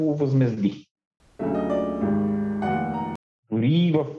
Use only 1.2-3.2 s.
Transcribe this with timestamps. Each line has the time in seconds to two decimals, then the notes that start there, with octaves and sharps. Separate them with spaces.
1.39 D2 C#3 F#3 A3 E5
1.55 D#5
1.70 D5
2.00 G#1 G#2 D#3 G3
2.62 F1 D#2 D#3 F#5
2.94 A#5